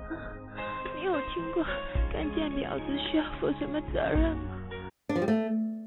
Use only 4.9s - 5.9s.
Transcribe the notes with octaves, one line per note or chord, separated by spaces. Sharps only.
D4
F3
G3
A3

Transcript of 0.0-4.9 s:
你有听过干见婊子需要负什么责任吗？